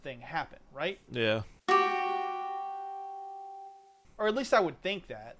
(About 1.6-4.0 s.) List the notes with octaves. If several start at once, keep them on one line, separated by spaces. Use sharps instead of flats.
F#4 G4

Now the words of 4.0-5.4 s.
Or at least I would think that.